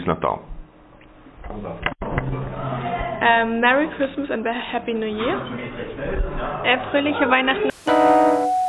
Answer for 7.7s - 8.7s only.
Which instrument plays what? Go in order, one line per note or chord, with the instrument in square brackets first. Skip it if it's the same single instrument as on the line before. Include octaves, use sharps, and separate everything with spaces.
[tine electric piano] D4 B4 E5 [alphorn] D#4 [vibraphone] F#5